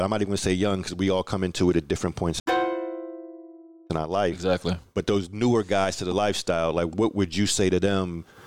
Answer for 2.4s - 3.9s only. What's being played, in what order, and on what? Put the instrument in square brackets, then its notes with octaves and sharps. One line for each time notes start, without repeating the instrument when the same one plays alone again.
[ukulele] E4 F4 C5 F#5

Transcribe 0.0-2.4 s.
I'm not even gonna say young because we all come into it at different points